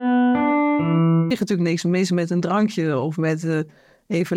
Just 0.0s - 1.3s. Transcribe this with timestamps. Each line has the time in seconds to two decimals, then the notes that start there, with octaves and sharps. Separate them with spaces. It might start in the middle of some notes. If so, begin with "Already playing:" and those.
Already playing: B3
0.35 D4
0.79 E3